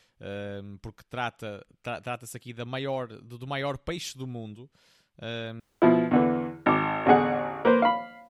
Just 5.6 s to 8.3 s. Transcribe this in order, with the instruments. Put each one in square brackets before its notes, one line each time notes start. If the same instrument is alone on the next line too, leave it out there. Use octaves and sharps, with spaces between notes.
[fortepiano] B2 F3 E4
E2 D3 E3
G#1 D6
A1 E2 D3 G#4 F#5
A#3 B4 C5
F5 B5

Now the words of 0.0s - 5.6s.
uh, porque trata, tra, trata-se aqui da maior, do, do, maior peixe do mundo.